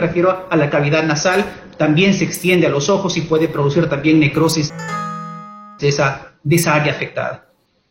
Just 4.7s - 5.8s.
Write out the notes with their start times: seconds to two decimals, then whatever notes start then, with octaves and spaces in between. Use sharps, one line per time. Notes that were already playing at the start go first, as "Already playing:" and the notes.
Already playing: A2 E3
4.79 A4
4.88 G#3 G#4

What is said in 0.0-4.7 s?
refiero a la cavidad nasal, también se extiende a los ojos y puede producir también necrosis